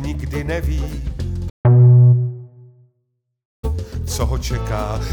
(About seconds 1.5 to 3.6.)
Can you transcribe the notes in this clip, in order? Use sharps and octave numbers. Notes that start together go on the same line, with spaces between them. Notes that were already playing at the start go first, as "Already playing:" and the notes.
B2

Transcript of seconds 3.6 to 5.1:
co ho čeká.